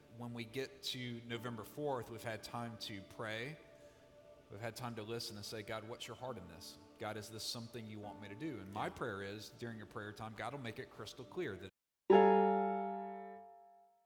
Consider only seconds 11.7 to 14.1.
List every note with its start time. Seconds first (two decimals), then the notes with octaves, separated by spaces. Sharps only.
12.10 G3 A4 F5 G#5 A#5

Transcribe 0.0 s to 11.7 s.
when we get to November 4th, we've had time to pray, We've had time to listen and say, God, what's your heart in this? God, is this something you want me to do? And my prayer is during your prayer time, God will make it crystal clear that